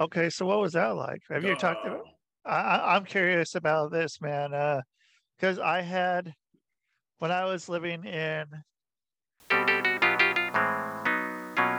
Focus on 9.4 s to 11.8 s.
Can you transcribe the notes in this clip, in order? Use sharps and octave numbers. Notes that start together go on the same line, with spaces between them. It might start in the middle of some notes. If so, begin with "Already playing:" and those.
B2 G3 C4 G4 A4
G4 A4
F#4
B2 F#3 B3 F4 G4
F4 G4
F4
A2 E3 G#3 C4
F#3 B3 D#4
B2 F#3 A#3 C#4 F4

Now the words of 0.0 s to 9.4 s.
Okay. So what was that like? Have you talked about? I, I'm curious about this, man. Uh, because I had when I was living in